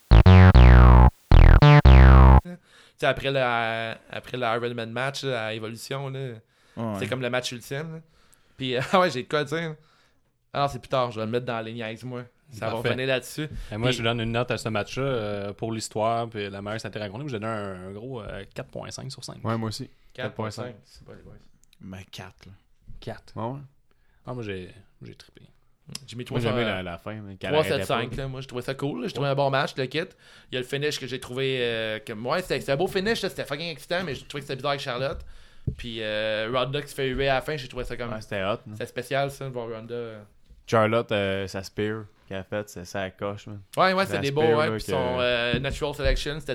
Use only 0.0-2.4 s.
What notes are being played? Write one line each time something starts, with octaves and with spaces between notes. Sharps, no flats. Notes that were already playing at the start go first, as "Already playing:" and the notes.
A1
F#2
B1
E1
D3
C2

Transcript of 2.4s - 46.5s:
là. Tu sais, après le, après le Iron Man match là, à Evolution, là, Ouais. c'est comme le match ultime. là. Puis, euh, ah ouais, j'ai de quoi dire. Alors, c'est plus tard, je vais le mettre dans les niaises, moi. Ça Parfait. va revenir là-dessus. Et moi, Puis- je donne une note à ce match-là euh, pour l'histoire puis la meilleure c'était racontée. Je donne un, un gros euh, 4.5 sur 5. Ouais, moi aussi. 4.5. C'est pas les boys. Ben, 4. Là. 4. Ouais, ouais? Ah, moi, j'ai j'ai trippé. J'ai mis Moi, 3 j'aimais sur- la, la fin. mais qu'elle 3 arrêtait 7 5 pas. là. moi je trouvais ça cool j'ai trouvé un bon match le kit il y a le finish que j'ai trouvé euh, que ouais c'était un beau finish là. c'était fucking excitant mais j'ai trouvé que c'était bizarre avec Charlotte puis euh, Ronda qui se fait huer à la fin j'ai trouvé ça comme Ouais, c'était hot. c'était spécial ça de voir Ronda euh. Charlotte, euh, sa spear qu'elle a faite, c'est ça coche, man. ouais ouais c'était La des beaux ouais là, puis que- son euh, natural selection c'était